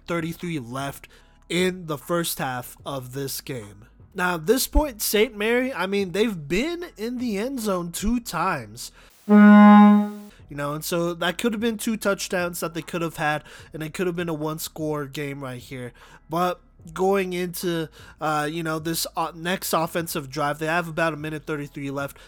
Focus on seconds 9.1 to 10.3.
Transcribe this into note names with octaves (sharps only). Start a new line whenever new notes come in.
G#3